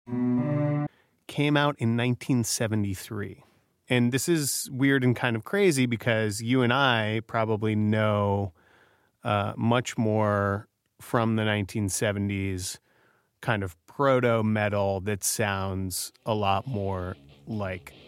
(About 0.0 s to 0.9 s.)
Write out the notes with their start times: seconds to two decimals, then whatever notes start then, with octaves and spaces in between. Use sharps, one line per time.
0.08 B2
0.38 D3